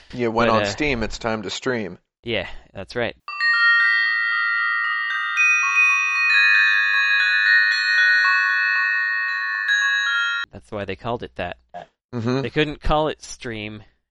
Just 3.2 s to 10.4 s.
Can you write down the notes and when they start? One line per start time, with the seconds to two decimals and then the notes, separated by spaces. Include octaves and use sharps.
3.28 D6
3.41 A#6
3.53 F6
3.60 A#6
3.80 G6 B6
4.05 D#6
4.32 D#6
4.58 D#6
4.84 D#6
5.10 G6
5.36 G6 D#7
5.63 C#6
5.76 D#7
5.89 C#6
6.15 C#6 A#6
6.30 A6
6.34 G#6
6.42 G6
6.55 G6
6.67 G6
6.74 G#6
6.94 C#6 G#6
7.10 G#6
7.20 F#6 A6
7.46 F#6 A#6
7.71 F#6 A#6
7.98 F#6
8.24 C#6
8.50 F#6
8.76 C#6
9.02 F#6
9.28 F#6 A6
9.55 C#6
9.68 G#6
9.81 C#6
10.06 F6